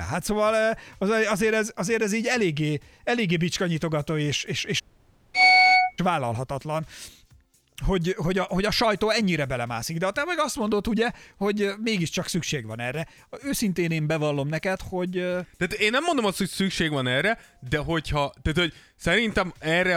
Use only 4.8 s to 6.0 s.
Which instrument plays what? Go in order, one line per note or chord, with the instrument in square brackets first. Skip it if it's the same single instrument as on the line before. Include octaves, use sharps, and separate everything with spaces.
[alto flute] F#5 [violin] C#7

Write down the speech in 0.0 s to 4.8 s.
Hát szóval e, az, azért, ez, azért ez így eléggé, eléggé bicskanyitogató és, és, és